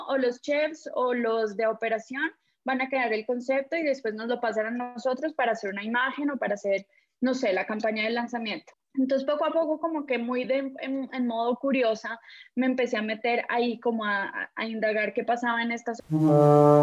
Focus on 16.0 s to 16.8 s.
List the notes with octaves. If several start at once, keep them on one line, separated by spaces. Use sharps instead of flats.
D#3
D#3
D3